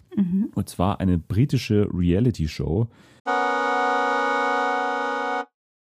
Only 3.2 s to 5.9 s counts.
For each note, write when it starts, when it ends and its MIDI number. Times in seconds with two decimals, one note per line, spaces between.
3.27 5.41 59
3.27 5.41 61
3.27 5.41 70
3.27 5.41 78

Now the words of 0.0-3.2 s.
Mhm. Und zwar eine britische Reality-Show